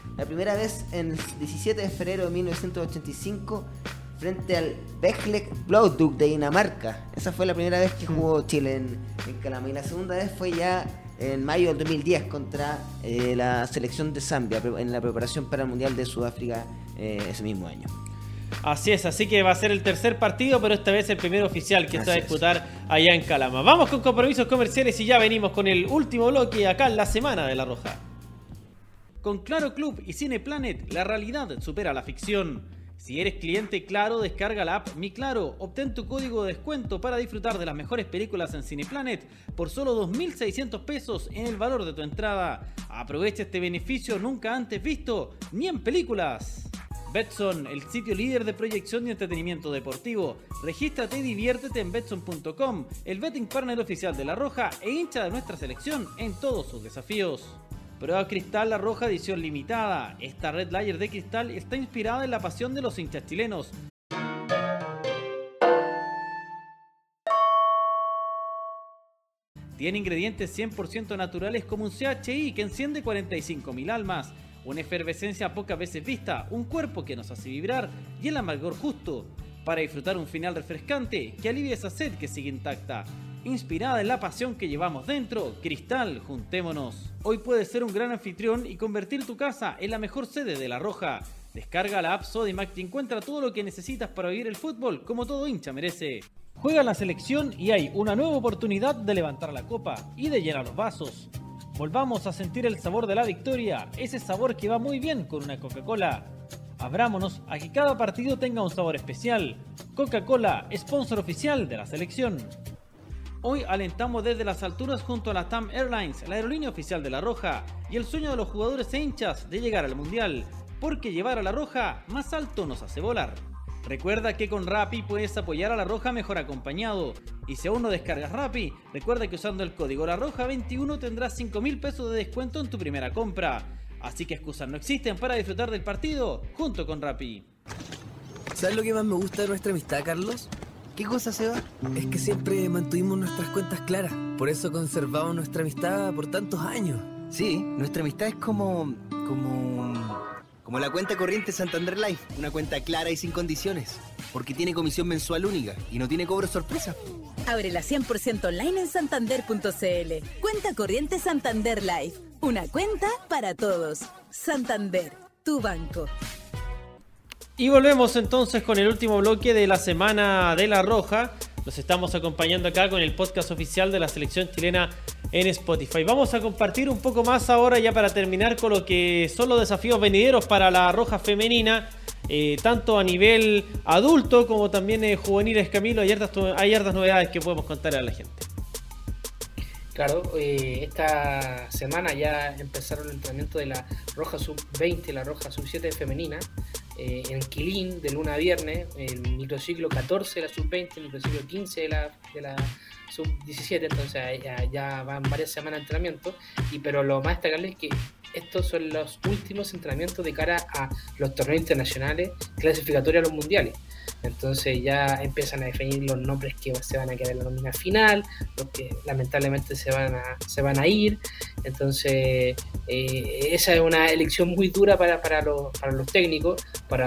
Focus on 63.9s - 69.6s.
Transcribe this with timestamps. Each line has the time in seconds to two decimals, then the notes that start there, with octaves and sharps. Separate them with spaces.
64.11 D#3 A#3 F#4
64.49 F3 C#5 D#5
64.80 D#3
65.04 C4 G4
65.62 D#3 F3 F4 B4 A5
67.27 E5 C#6